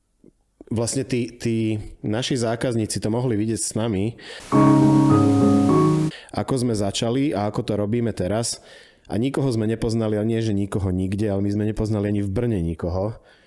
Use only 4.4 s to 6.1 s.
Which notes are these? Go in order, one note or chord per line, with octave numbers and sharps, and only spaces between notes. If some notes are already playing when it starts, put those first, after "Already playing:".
C#3 G#3 D#4 C#6
C#3 G#3 D#4
G#2 G#3 C#4 D#6
G#2 G#3 C#4
D#3 F#3 D#4 C#6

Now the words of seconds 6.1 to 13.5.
ako sme začali a ako to robíme teraz a nikoho sme nepoznali, ale nie, že nikoho nikde, ale my sme nepoznali ani v Brne nikoho.